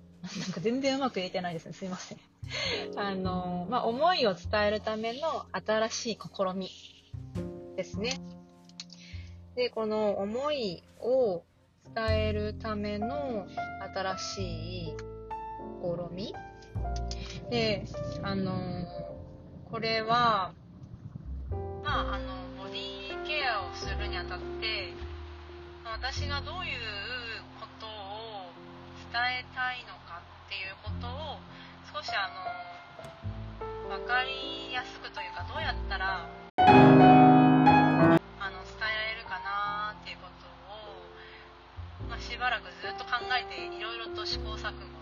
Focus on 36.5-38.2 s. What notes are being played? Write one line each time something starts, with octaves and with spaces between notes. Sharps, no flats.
F#5
C2 C3 D#3 G#5
F#5
G#5
E3